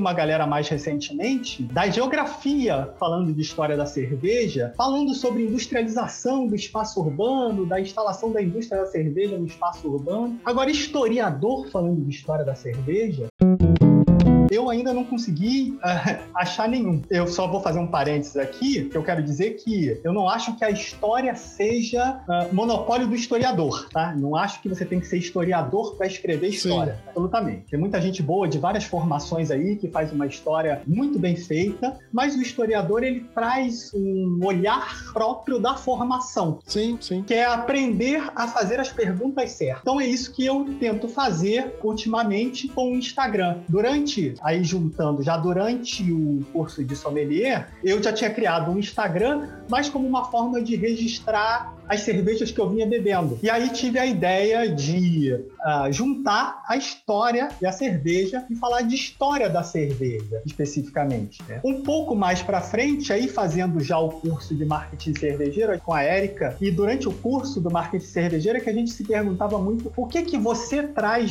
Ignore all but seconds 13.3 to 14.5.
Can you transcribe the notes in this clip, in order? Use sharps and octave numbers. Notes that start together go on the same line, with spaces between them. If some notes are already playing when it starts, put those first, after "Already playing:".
F#3
F2 E3
C3 E3 G#3 D4
E1 D2 F3
C#2 E3 B3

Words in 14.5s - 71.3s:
eu ainda não consegui uh, achar nenhum eu só vou fazer um parênteses aqui, que eu quero dizer que eu não acho que a história seja uh, monopólio do historiador, tá? Não acho que você tem que ser historiador para escrever história. Sim. Absolutamente. Tem muita gente boa de várias formações aí que faz uma história muito bem feita, mas o historiador ele traz um olhar próprio da formação. Sim, sim. Que é aprender a fazer as perguntas certas. Então é isso que eu tento fazer ultimamente com o Instagram. Durante, aí juntando, já durante o curso de sommelier, eu já tinha criado um Instagram, mas como uma forma de registrar as cervejas que eu vinha bebendo. E aí tive a ideia de uh, juntar a história e a cerveja e falar de história da cerveja, especificamente. Né? Um pouco mais para frente, aí fazendo já o curso de marketing cervejeiro com a Érica, e durante o curso do marketing cervejeiro é que a gente se perguntava muito o que que você traz